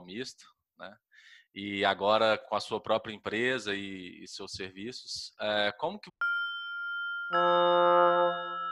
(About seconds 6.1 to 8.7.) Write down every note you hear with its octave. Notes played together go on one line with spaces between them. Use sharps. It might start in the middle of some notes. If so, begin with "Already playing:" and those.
F6
F3 E6 G#6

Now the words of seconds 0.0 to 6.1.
misto, né? E agora com a sua própria empresa e, e seus serviços, é, como que